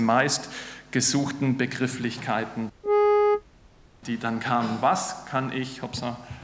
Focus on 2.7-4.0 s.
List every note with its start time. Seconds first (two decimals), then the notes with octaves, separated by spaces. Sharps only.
2.86 G#4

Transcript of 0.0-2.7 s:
meist gesuchten Begrifflichkeiten,